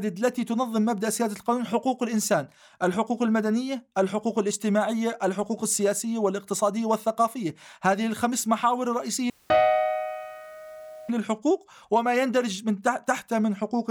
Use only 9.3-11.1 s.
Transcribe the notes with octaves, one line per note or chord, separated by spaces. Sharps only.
D#5 F#5